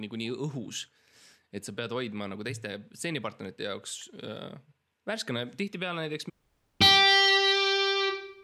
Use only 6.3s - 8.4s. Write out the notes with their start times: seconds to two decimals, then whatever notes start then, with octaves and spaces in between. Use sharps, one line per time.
6.82 G4